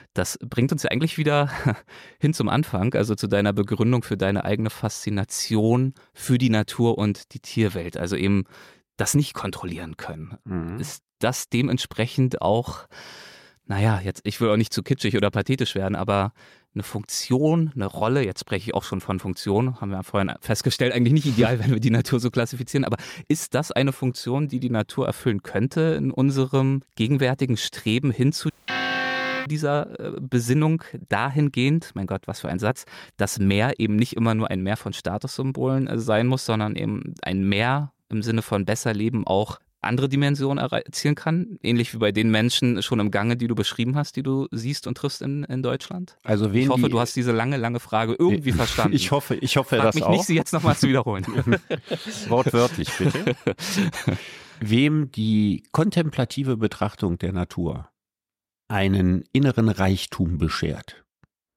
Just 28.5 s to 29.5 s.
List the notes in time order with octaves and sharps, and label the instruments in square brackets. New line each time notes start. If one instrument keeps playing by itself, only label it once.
[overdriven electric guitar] C4 F#4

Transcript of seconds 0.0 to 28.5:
Das bringt uns ja eigentlich wieder hin zum Anfang, also zu deiner Begründung für deine eigene Faszination für die Natur und die Tierwelt, also eben das nicht kontrollieren können. Mhm. Ist das dementsprechend auch naja, jetzt, ich will auch nicht zu kitschig oder pathetisch werden, aber eine Funktion, eine Rolle, jetzt spreche ich auch schon von Funktion, haben wir vorhin festgestellt, eigentlich nicht ideal, wenn wir die Natur so klassifizieren, aber ist das eine Funktion, die die Natur erfüllen könnte in unserem gegenwärtigen Streben hin zu